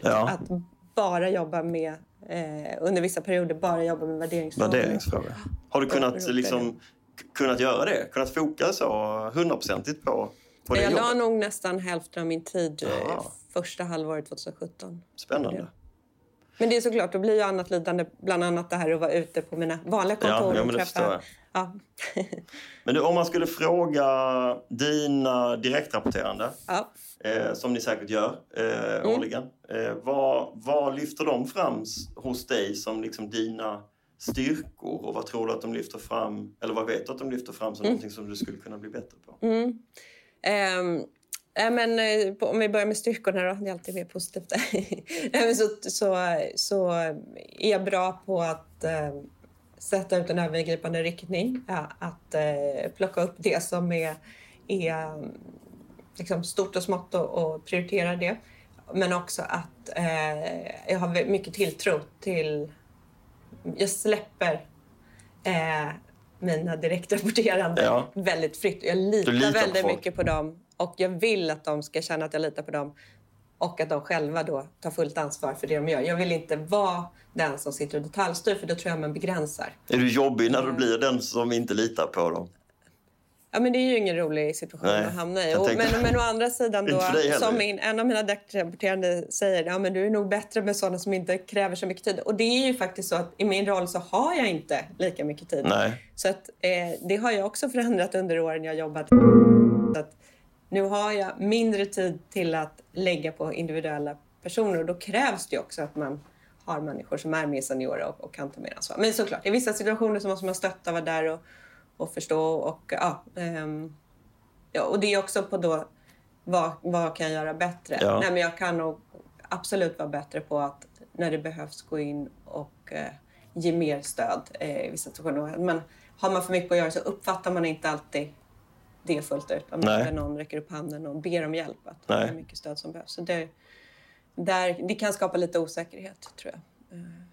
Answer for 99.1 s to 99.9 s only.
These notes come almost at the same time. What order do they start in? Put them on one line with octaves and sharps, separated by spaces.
B3 A#2 A#3 G#3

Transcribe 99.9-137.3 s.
Att nu har jag mindre tid till att lägga på individuella personer och då krävs det också att man har människor som är mer seniora och, och kan ta mer ansvar. Men såklart, i vissa situationer så måste man stötta, vara där och, och förstå. Och, ja, um, Ja, och det är också på då, vad, vad kan jag göra bättre? Ja. Nej, men jag kan nog absolut vara bättre på att när det behövs gå in och eh, ge mer stöd eh, i vissa situationer. Men har man för mycket att göra så uppfattar man inte alltid det fullt ut. Om inte någon räcker upp handen och ber om hjälp. Att det är mycket stöd som behövs. Så det, där, det kan skapa lite osäkerhet, tror jag.